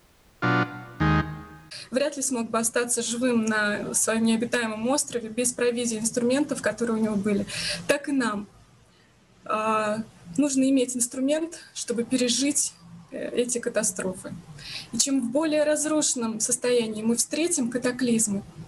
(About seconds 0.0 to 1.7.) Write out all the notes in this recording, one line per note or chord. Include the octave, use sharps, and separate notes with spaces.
B2 F#3 D4 F4
D#2 D#3 G#3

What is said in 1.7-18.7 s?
вряд ли смог бы остаться живым на своем необитаемом острове без провизии инструментов, которые у него были, так и нам. А, нужно иметь инструмент, чтобы пережить э, эти катастрофы. И чем в более разрушенном состоянии мы встретим катаклизмы,